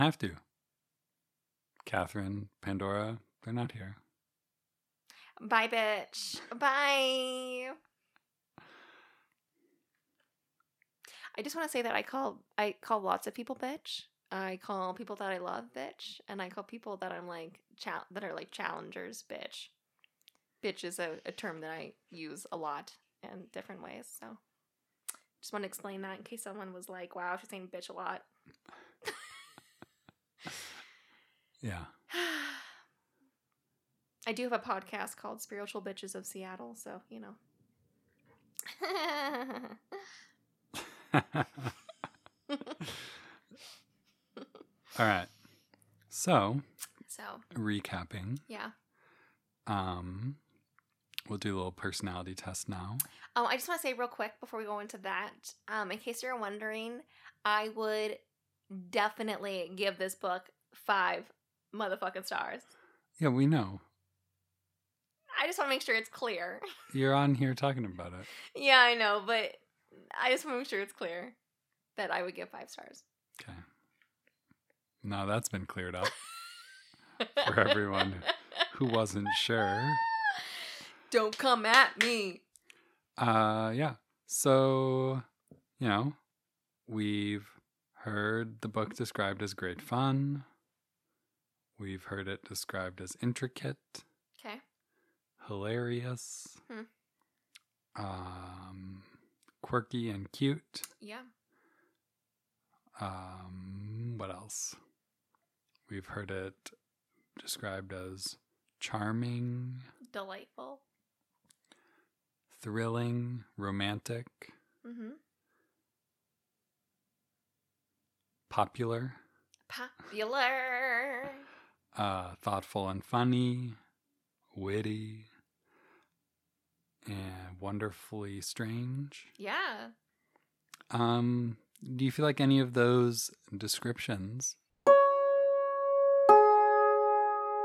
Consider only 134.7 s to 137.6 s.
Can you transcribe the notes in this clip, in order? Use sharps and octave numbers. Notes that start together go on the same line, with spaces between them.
C#5
G#4